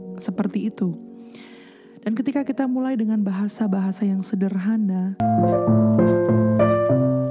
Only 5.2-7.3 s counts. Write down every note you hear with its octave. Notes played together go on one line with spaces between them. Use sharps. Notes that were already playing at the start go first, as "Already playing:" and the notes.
Already playing: A2 F5
F3
C5
D5
A2
F3 C5
A2 C5
F3 D5
C3 D5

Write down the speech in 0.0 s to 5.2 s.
seperti itu. Dan ketika kita mulai dengan bahasa-bahasa yang sederhana,